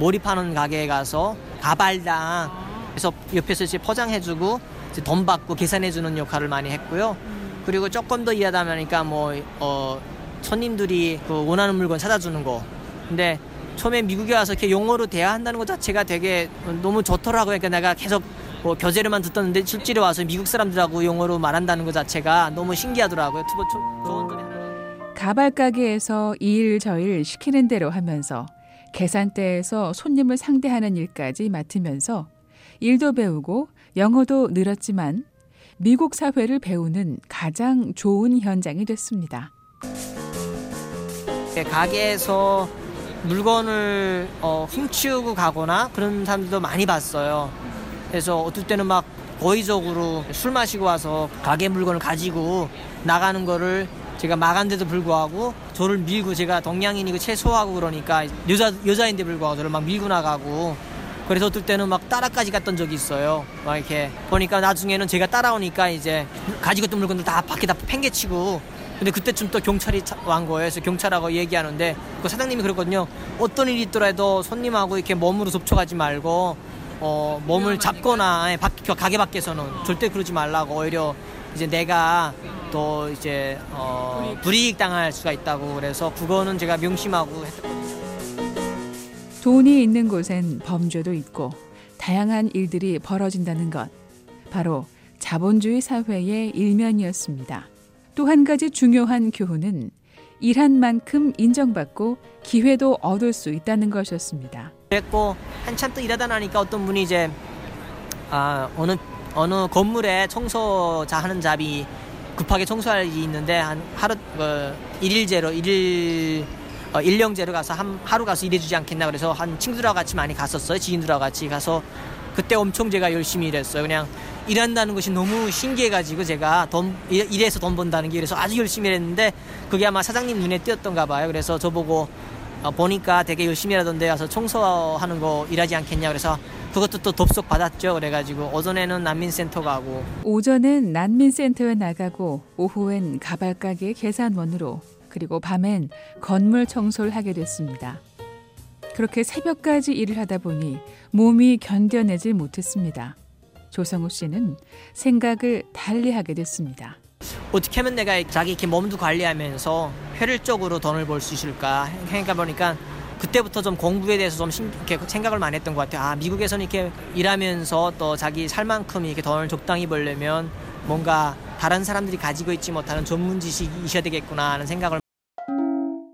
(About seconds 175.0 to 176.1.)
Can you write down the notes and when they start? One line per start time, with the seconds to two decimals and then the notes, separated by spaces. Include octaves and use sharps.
175.38 F5
175.48 C#4
175.58 E4